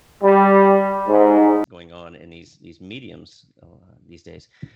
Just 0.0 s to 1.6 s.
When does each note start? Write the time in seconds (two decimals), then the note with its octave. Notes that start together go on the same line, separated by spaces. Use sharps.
0.23 G3
1.08 G#2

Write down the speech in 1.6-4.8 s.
going on in these these mediums uh, these days.